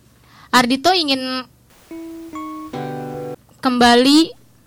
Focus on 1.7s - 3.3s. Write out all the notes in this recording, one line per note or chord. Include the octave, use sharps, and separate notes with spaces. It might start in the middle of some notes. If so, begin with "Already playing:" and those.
E4
D#4 C#6
B2 D3 B3 G4 B4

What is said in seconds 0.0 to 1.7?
Ardito ingin